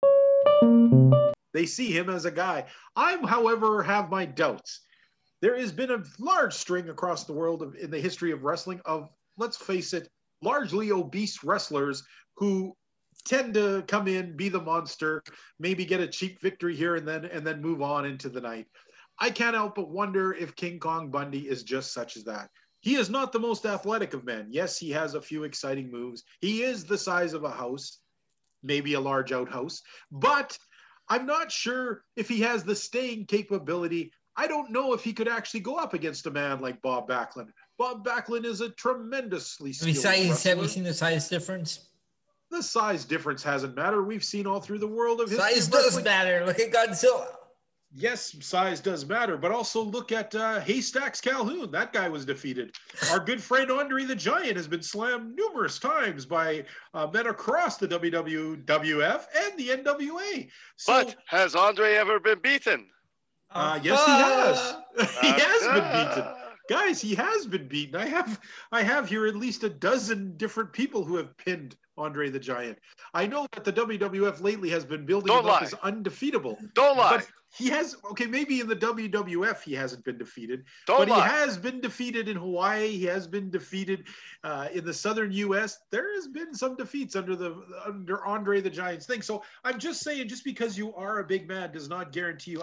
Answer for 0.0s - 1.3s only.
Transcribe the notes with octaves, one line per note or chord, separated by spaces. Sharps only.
C#5
D5
A#3
C3
D5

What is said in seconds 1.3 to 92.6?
They see him as a guy. I, however, have my doubts. There has been a large string across the world of, in the history of wrestling of, let's face it, largely obese wrestlers who tend to come in, be the monster, maybe get a cheap victory here and then, and then move on into the night. I can't help but wonder if King Kong Bundy is just such as that. He is not the most athletic of men. Yes, he has a few exciting moves. He is the size of a house, maybe a large outhouse, but I'm not sure if he has the staying capability. I don't know if he could actually go up against a man like Bob Backlund. Bob Backlund is a tremendously skilled seen, have you seen the size difference? The size difference hasn't mattered. We've seen all through the world of history. Size does matter. Look at Godzilla. Yes, size does matter, but also look at uh, Haystacks Calhoun. That guy was defeated. Our good friend Andre the Giant has been slammed numerous times by uh, men across the WWF and the NWA. So, But has Andre ever been beaten? uh, yes, he has. he has been beaten. Ah. Guys, he has been beaten. I have I have here at least a dozen different people who have pinned Andre the Giant. I know that the WWF lately has been building Don't him up as undefeatable. Don't lie. But he has okay, maybe in the WWF he hasn't been defeated, Don't but lie. he has been defeated in Hawaii. He has been defeated uh, in the southern U.S. There has been some defeats under the under Andre the Giant's thing. So I'm just saying, just because you are a big man does not guarantee you.